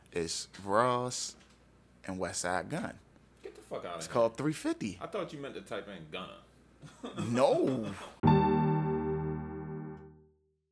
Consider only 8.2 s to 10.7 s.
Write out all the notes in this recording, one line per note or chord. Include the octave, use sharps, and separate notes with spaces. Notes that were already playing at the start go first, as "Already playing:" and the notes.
D#2 G3 A5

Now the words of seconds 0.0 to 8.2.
It's Ross and Westside Gunn. get the fuck out of It's here. called 350. I thought you meant to type in Gunna. No.